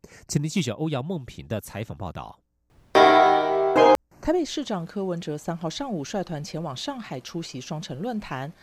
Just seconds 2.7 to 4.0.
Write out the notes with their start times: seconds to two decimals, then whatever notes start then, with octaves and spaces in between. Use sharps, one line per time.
2.95 D#3 E4 G4 A#4 E5 F#5
3.76 D#4 A#4 C5 G#5 C6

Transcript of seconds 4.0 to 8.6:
台北市长柯文哲三号上午率团前往上海出席双城论坛。